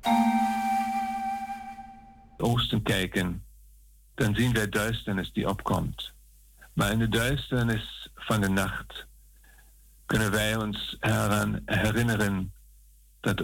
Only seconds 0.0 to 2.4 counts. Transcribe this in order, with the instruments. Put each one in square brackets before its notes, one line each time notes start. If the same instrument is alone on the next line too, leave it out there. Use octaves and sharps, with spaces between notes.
[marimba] A3 A#3 F5 [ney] G5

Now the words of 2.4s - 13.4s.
oosten kijken, dan zien wij duisternis die opkomt. Maar in de duisternis van de nacht kunnen wij ons eraan herinneren dat